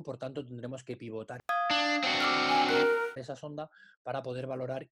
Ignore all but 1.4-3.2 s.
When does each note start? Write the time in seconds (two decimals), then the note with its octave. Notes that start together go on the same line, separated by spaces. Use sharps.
1.49 F5 D#6 G#6
1.70 D4
2.04 C4 D4 F#4
2.20 D6 E6 F6
2.49 G#5
2.69 A#4 F#6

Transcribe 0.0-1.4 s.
por tanto tendremos que pivotar